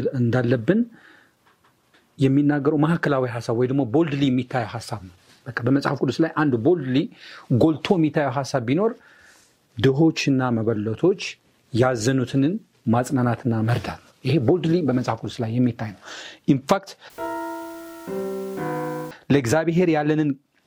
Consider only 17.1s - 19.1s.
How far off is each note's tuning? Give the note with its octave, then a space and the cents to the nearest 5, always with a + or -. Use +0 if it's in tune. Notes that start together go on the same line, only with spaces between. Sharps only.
E4 +15 A#4 +0
G3 -25 C4 -5
D#3 -20 B3 +10 F#4 -40